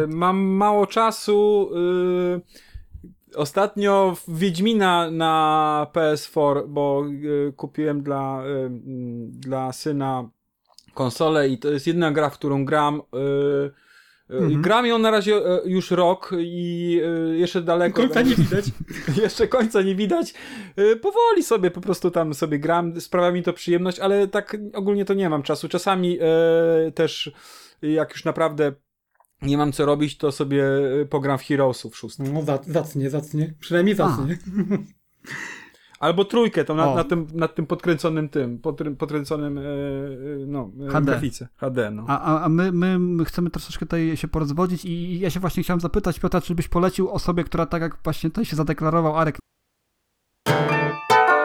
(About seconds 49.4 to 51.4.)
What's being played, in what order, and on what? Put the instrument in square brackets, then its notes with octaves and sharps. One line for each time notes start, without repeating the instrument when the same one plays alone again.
[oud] E2 D3 D#3
[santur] A5 D6
[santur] B3 D#5 F#5 [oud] A4
[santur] D4 F4